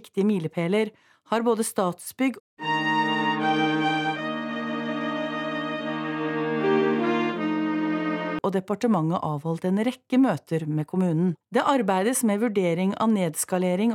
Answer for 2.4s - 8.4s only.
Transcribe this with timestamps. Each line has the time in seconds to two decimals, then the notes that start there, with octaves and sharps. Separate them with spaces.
2.62 D#3 A3 D4 A#5
3.41 G5
3.81 G5
4.21 D#3 A#3 D4 D#5
5.80 D#3 A#3 D4
6.60 G4
6.99 F4
7.40 F3 A3 D4 D#4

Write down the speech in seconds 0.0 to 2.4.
viktige milepæler, har både Statsbygg